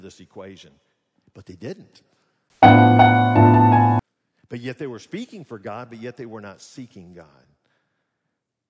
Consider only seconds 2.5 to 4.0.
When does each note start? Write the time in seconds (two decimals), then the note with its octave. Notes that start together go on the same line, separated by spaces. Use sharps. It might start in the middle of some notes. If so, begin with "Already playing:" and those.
2.62 A2 F3 B3 D4 F4 F#5
2.99 F#5
3.35 A2 F3 B3 D4 F4 A5
3.54 A5
3.72 G#5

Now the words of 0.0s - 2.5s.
this equation. But they didn't.